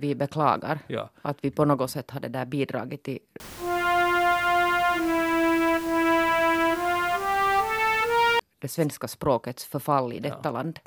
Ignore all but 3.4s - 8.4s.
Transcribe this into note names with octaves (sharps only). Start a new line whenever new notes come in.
F4
E4
E4
F4
G4
A4
A#4